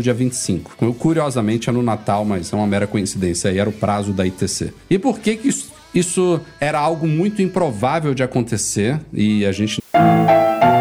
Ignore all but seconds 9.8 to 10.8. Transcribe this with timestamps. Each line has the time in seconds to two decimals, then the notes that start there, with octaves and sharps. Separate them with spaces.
9.94 A2 E3 F5
10.28 E5 G5
10.61 B2 F5 A5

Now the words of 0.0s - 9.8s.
dia 25. Curiosamente é no Natal, mas é uma mera coincidência, aí era o prazo da ITC. E por que que isso isso era algo muito improvável de acontecer e a gente